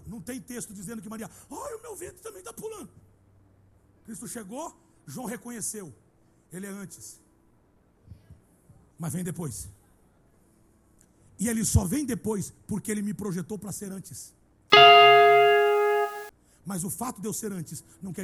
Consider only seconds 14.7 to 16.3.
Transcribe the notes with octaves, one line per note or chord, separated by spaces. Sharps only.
G#4 F5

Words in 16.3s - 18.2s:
Mas o fato de eu ser antes não quer